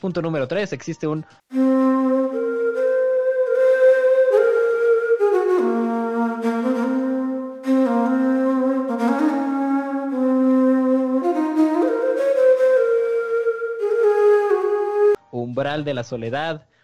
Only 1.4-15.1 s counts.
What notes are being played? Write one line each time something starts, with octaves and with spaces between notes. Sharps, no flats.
C4
A#4
C5
A#4
C5
G#4
A#4
G#4
F#4
F#4
A#3
A#3
C4
A#3
C4
C4
A#3
C4
A#3
A#3
C#4
D#4
C#4
C4
F4
D#4
D#4
F4
C5
A#4
C5
C#5
C5
C5
A#4
G#4
A#4
G#4
F#4
G#4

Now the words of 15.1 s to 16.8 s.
umbral de la soledad.